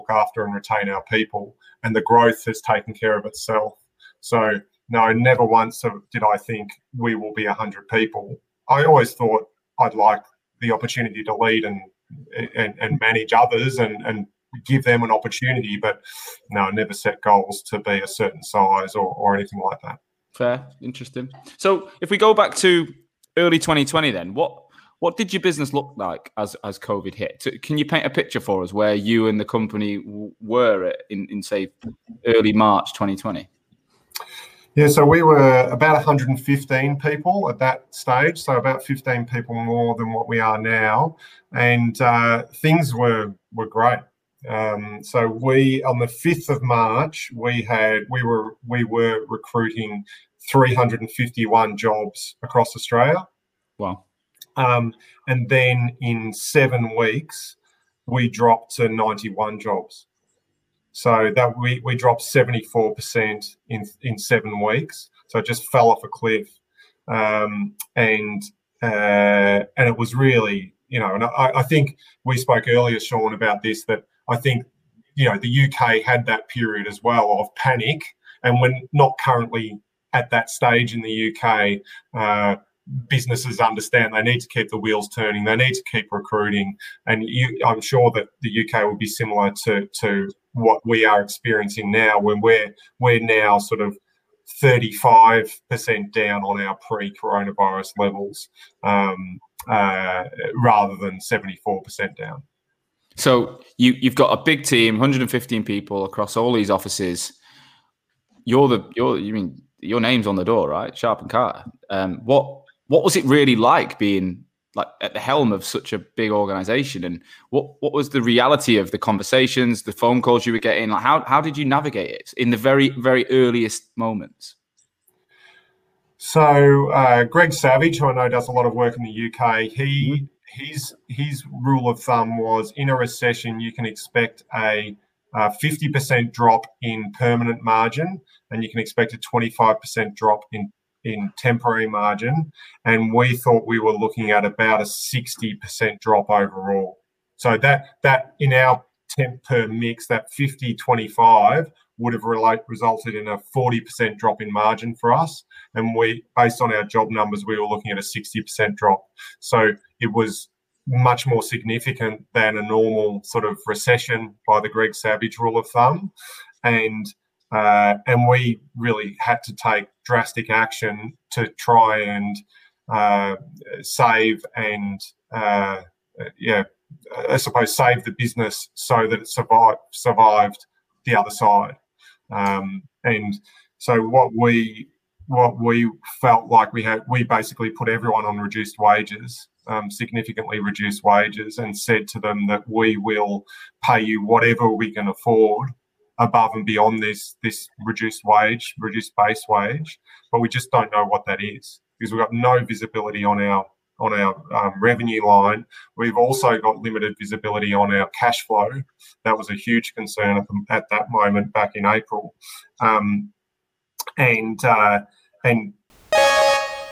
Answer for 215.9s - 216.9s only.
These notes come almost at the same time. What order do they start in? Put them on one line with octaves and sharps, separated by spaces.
D#5 G#5 C#5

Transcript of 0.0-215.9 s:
look after and retain our people, and the growth has taken care of itself. So no, never once did I think we will be 100 people. I always thought I'd like the opportunity to lead and and, and manage others and, and give them an opportunity, but no, never set goals to be a certain size or, or anything like that. Fair, interesting. So if we go back to early 2020, then what what did your business look like as as COVID hit? Can you paint a picture for us where you and the company were in in say early March 2020? Yeah, so we were about 115 people at that stage, so about 15 people more than what we are now, and uh, things were were great. Um, so we on the 5th of March we had we were we were recruiting 351 jobs across Australia. Wow. Um, and then in seven weeks we dropped to 91 jobs. So that we, we dropped 74% in, in seven weeks. So it just fell off a cliff. Um, and, uh, and it was really, you know, and I, I think we spoke earlier, Sean, about this, that I think, you know, the UK had that period as well of panic. And when not currently at that stage in the UK, uh, businesses understand they need to keep the wheels turning, they need to keep recruiting, and you, I'm sure that the UK will be similar to to what we are experiencing now when we're we're now sort of 35% down on our pre-coronavirus levels um, uh, rather than 74% down. So you you've got a big team, 115 people across all these offices. You're the you're you mean your name's on the door, right? Sharp and Carter. Um, what what was it really like being like at the helm of such a big organization? And what what was the reality of the conversations the phone calls you were getting? Like how how did you navigate it in the very very earliest moments? So uh, greg savage who i know does a lot of work in the uk he his his rule of thumb was in a recession you can expect a uh, 50% drop in permanent margin and you can expect a 25% drop in in temporary margin, and we thought we were looking at about a 60% drop overall. So that that in our temp per mix, that 50-25 would have relate, resulted in a 40% drop in margin for us. And we, based on our job numbers, we were looking at a 60% drop. So it was much more significant than a normal sort of recession by the Greg Savage rule of thumb. And uh, and we really had to take drastic action to try and uh, save and uh, yeah, I suppose save the business so that it survived survived the other side. Um, and so what we what we felt like we had we basically put everyone on reduced wages um, significantly reduced wages and said to them that we will pay you whatever we can afford above and beyond this this reduced wage, reduced base wage, but we just don't know what that is because we've got no visibility on our on our um, revenue line. We've also got limited visibility on our cash flow. That was a huge concern at, the, at that moment back in April, um, and uh, and